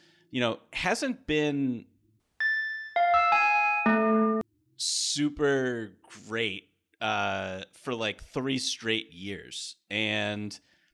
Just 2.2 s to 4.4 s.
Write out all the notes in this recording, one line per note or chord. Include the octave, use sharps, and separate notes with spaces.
A6
F5
E6
G#5
A3